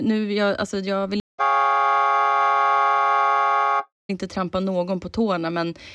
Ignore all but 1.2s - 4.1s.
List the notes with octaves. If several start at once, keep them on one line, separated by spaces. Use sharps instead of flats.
G#4 C#5 F5 G5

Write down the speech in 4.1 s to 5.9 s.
inte trampa någon på tårna, men